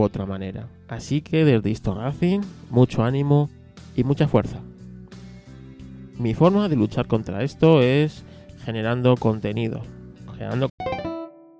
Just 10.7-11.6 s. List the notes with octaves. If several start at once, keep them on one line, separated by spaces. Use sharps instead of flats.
F#5
C5
G5
D5
E4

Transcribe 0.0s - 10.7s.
otra manera. Así que desde Histo Racing, mucho ánimo y mucha fuerza. Mi forma de luchar contra esto es generando contenido, generando